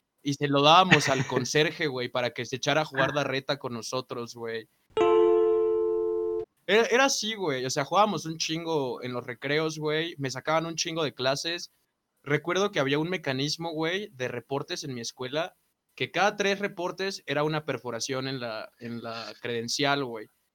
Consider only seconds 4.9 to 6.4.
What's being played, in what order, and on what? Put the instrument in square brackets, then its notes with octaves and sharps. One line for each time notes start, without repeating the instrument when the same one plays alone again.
[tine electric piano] F4 A4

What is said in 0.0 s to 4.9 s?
Y se lo dábamos al conserje, güey, para que se echara a jugar la reta con nosotros, güey.